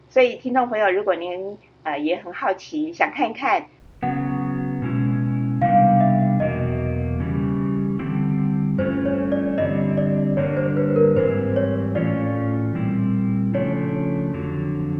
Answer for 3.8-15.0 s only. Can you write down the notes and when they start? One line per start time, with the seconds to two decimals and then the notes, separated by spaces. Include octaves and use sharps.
4.03 C#3 F#3 B3 F#5
4.82 B2 G#3 C#4 E4
5.62 C3 D#3 G3 B3 D4 F5
6.00 E5
6.40 E2 B2 F#3 A#3 D#5
7.20 C#3 E3 G3
7.99 D3 G3 C4 E4
8.78 G2 E3 A3 C#4 F4 C5
9.05 C#5
9.32 D5
9.58 D3 G3 C4 D#5
9.98 D5
10.37 G2 D3 G3 A#3 D4 C#5
10.57 C5
10.77 B4
10.96 A#4
11.16 G#2 E3 G3 C4 E4 C5
11.56 C#5
11.95 A2 E3 A3 C#4 F4 D5
12.75 A#2 G3 C4 E4
13.54 C#3 F3 A3 D4 C#5
14.33 F2 D3 F#3